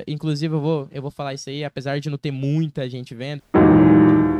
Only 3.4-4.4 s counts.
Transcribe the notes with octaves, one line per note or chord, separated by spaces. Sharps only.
D#2 A#2 E3 F#3 G#3 D#4